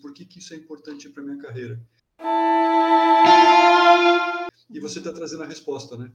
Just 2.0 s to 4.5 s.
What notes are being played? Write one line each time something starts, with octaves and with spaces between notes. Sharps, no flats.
E4 A5
F4